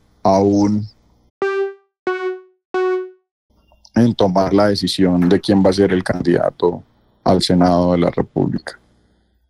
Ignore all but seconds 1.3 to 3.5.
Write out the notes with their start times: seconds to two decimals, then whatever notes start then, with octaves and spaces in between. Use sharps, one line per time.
1.42 G4
2.07 F#4
2.74 F#4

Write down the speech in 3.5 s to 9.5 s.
en tomar la decisión de quién va a ser el candidato al Senado de la República.